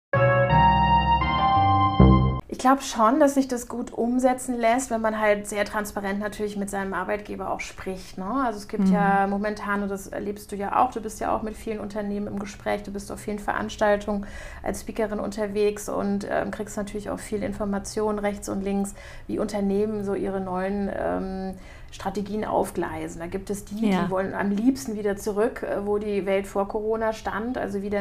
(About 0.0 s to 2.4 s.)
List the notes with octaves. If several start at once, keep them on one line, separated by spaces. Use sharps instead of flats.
C2 B2 C#5 E6
C2 D#3 C4 A#5
D#2 C6
D5 G5
G2
F1 C2